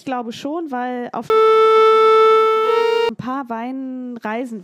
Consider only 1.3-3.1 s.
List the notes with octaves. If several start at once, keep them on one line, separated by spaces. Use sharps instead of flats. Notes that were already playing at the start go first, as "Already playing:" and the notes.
Already playing: A4
A#4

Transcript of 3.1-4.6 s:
ein paar Weinreisen